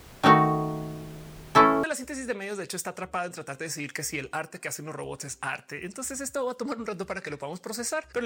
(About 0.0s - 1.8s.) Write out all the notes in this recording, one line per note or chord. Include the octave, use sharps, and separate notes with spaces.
D#3 A3 D#4 F#4
E3 A3 C#4 E4 A4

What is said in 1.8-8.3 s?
de la síntesis de medios, de hecho, está atrapado en tratar de decir que si el arte que hacen los robots es arte. Entonces esto va a tomar un rato para que lo podamos procesar. Pero